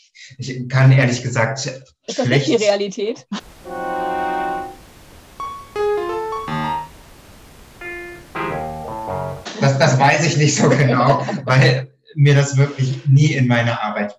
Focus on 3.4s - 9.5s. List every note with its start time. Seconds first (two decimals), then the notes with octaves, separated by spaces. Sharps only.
3.64 F3 F#3 C4 D#4 F#4
5.40 C#6
5.76 G#4
5.97 F4
6.09 A4
6.32 C#6
6.48 D#2
6.64 A#5
7.81 F4
8.35 D#3 F3 G#3 E4 G4 G#4
8.51 D#2
8.88 A2
9.08 F#2 C#3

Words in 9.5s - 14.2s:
Das, das weiß ich nicht so genau, weil mir das wirklich nie in meiner Arbeit